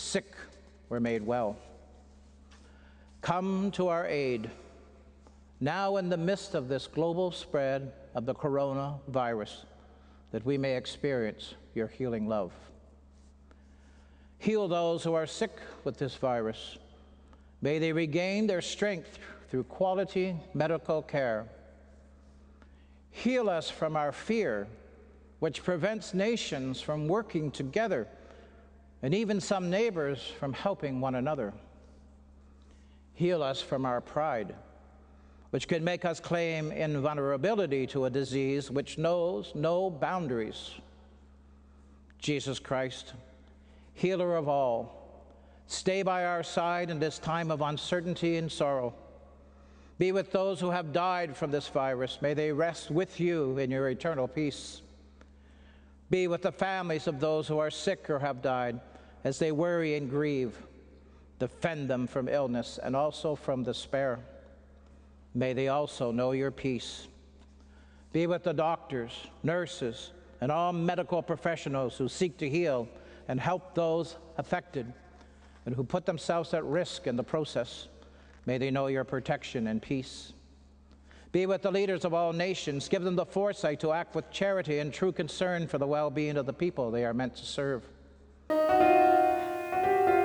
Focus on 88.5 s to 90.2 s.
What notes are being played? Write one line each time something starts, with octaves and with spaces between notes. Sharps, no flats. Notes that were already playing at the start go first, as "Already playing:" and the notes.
Already playing: D#4
F#4
F4
F#4
G4
F4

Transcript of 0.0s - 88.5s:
sick were made well. Come to our aid now in the midst of this global spread of the coronavirus, that we may experience your healing love. Heal those who are sick with this virus. May they regain their strength through quality medical care. Heal us from our fear which prevents nations from working together and even some neighbors from helping one another. Heal us from our pride, which can make us claim invulnerability to a disease which knows no boundaries. Jesus Christ, healer of all, stay by our side in this time of uncertainty and sorrow. Be with those who have died from this virus. May they rest with you in your eternal peace. Be with the families of those who are sick or have died as they worry and grieve. Defend them from illness and also from despair. May they also know your peace. Be with the doctors, nurses, and all medical professionals who seek to heal and help those affected and who put themselves at risk in the process. May they know your protection and peace. Be with the leaders of all nations. Give them the foresight to act with charity and true concern for the well being of the people they are meant to serve.